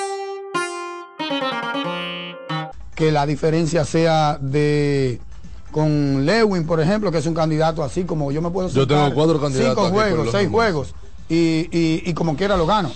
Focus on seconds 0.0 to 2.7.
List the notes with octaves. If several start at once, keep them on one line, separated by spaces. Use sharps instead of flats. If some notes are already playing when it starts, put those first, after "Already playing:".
Already playing: G4
F4
D#4
C#4
C4
A#3
A#3
C#4
F3
D#3